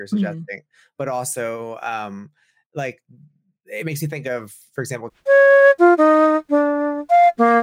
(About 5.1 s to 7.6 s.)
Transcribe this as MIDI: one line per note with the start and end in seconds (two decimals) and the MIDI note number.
5.27 5.71 73
5.79 5.94 65
5.98 6.36 63
6.50 7.00 62
7.10 7.29 77
7.38 7.58 58